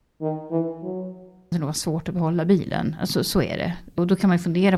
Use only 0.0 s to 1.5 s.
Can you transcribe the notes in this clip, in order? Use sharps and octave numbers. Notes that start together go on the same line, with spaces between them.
D#3
E3
F#3